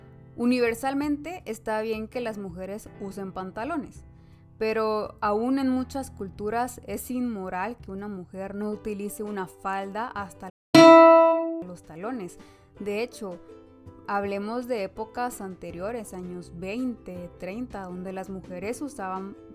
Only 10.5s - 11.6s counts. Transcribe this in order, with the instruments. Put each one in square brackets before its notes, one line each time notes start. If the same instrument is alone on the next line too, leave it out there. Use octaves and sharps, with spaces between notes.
[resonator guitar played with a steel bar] E4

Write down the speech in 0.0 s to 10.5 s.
Universalmente está bien que las mujeres usen pantalones, pero aún en muchas culturas es inmoral que una mujer no utilice una falda hasta